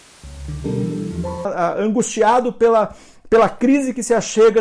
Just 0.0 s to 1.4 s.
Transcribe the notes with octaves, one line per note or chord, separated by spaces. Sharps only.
C#2
D3
B2 G3 D4 G4 A4 A#4
E3
E2 F3
C5 A5 B5 C#6